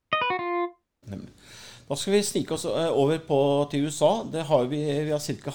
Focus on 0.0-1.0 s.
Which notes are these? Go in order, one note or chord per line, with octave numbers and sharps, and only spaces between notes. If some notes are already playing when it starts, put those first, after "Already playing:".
D#5
B4
F#4
F4